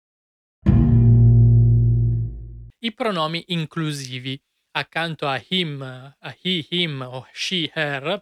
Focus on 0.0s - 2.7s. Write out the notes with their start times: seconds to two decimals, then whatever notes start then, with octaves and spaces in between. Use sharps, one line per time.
0.66 A1 A#2